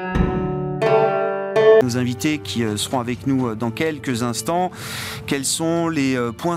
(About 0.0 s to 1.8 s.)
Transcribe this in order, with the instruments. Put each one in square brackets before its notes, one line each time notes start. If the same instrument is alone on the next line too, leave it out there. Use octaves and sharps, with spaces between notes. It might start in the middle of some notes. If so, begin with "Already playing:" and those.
Already playing: [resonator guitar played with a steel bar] F#3
[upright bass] D3
[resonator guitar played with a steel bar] A3
G3
A3